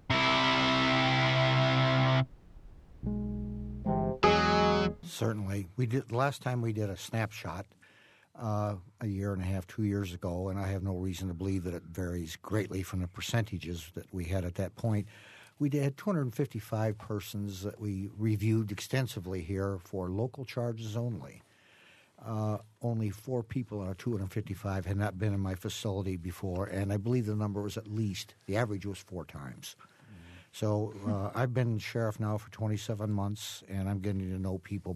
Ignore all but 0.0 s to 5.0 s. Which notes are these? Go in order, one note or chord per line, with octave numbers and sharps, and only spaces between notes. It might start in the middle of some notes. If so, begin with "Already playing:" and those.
C3 E4
B1 G#3
G1 C3 E3 G#3
E2 F#3 G#3 G#4